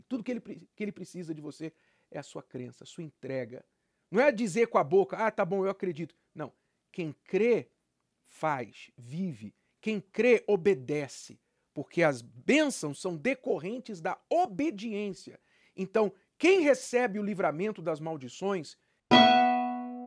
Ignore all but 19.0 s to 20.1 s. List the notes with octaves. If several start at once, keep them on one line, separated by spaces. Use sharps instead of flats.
B3 E5 C#6